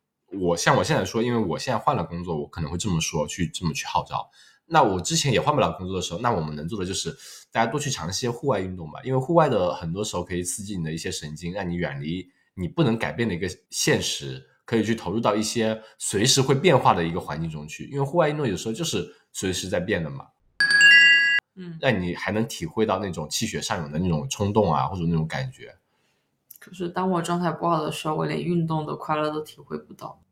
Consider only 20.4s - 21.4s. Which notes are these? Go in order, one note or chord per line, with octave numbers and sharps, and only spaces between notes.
G#6
G#6
F7
B6
F7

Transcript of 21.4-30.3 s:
嗯，让你还能体会到那种气血上涌的那种冲动啊，或者那种感觉。可是当我状态不好的时候，我连运动的快乐都体会不到。